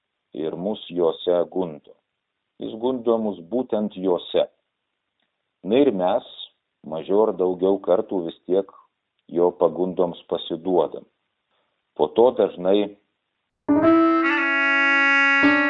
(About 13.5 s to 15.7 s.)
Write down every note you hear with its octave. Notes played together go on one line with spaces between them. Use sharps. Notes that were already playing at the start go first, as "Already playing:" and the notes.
D4
D#4
C4 E4
C#4
D4
C#4
D4